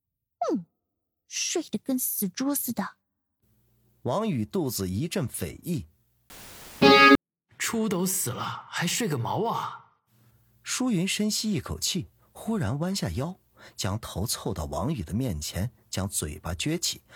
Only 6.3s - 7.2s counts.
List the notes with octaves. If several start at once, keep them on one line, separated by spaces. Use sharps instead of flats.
C#4 G#4